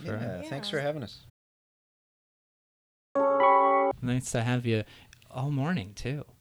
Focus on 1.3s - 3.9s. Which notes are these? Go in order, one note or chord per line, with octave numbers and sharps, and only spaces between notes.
C#4 A4 C#5
G4 B5 C#6